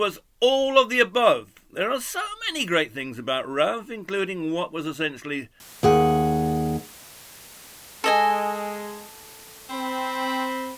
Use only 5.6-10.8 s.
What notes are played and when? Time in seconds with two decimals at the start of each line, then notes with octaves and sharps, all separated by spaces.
5.83 D#2 G#4 F#5
8.04 G#3 A4 D#5 G#5
9.70 C4 B5